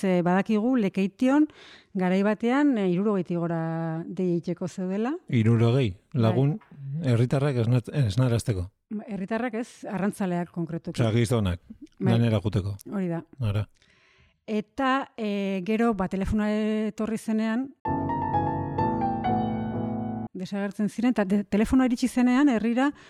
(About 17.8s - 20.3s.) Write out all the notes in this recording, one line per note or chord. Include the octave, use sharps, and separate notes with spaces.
G1 F#2 C#3 E3 A5
A#5
A5
G1 F#2 C#3 E3 G#5
A5
B1 A2 E3 A5
G5
B1 A2 E3 F#5
B1 A2 E3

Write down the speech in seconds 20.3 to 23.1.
desagertzen ziren, eta de, telefonoa iritsi zenean, herrira,